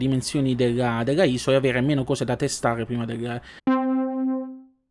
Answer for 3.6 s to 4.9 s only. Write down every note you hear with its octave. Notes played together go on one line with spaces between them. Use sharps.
C4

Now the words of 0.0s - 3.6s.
dimensioni della, della ISO e avere meno cose da testare prima del,